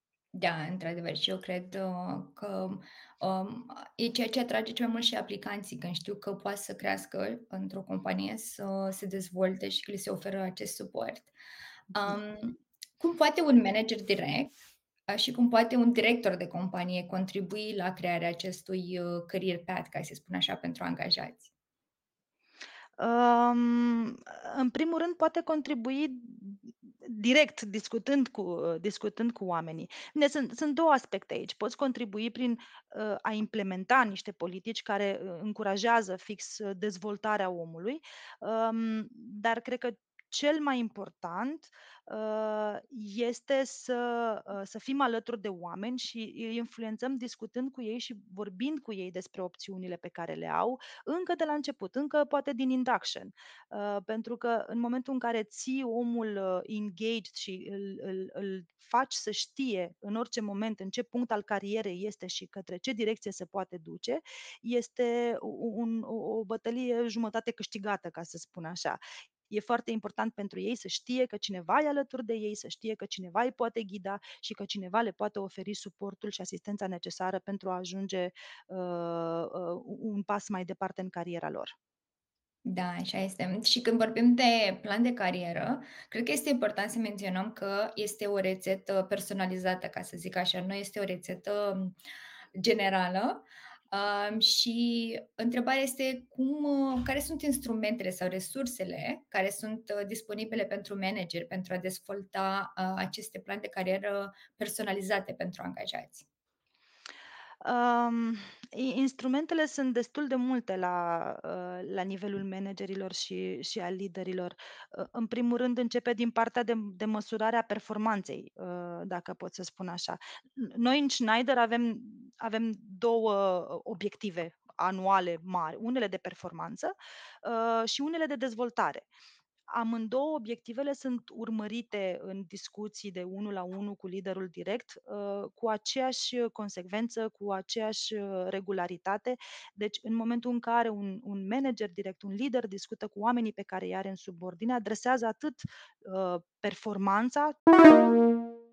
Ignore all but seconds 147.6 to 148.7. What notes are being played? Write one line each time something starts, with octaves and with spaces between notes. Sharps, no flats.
E4
F#4
E4
D#4
A#3